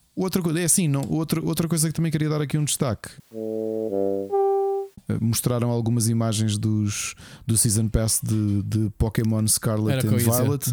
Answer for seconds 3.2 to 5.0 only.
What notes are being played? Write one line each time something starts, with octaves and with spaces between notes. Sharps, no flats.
A2
G2
G4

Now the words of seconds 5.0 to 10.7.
uh, mostraram algumas imagens dos, do Season Pass de, de Pokémon Scarlet and Violet.